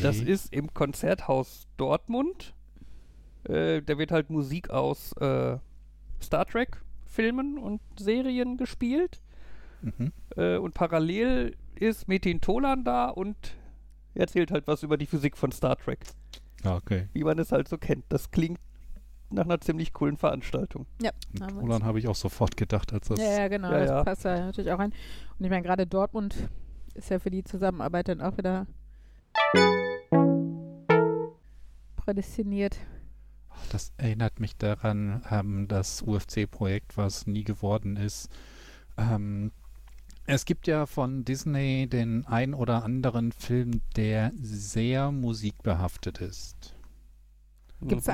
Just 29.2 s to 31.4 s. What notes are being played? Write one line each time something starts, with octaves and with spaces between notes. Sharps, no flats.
D5 E5 A5
F#2 G#4 B4 A6 C#7
E3 C#4
E3 A4 A#4